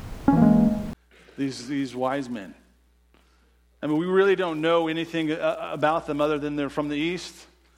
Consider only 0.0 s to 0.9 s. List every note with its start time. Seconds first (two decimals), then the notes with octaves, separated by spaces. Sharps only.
0.28 C#4
0.33 E3
0.37 A#3
0.42 G#3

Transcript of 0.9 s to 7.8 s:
these, these wise men. I mean, we really don't know anything uh, about them other than they're from the East,